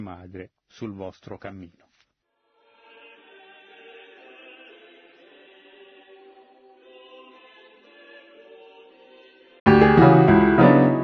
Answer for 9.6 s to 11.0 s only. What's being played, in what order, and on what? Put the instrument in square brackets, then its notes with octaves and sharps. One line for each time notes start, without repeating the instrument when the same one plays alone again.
[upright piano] D2 [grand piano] G4
[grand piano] G#4
[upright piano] C#3 E3 [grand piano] F#4
[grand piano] F#4
[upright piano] C#2 [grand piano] E4
[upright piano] C#3 F#3 B3 D4 [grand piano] D#4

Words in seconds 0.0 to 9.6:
madre sul vostro cammino.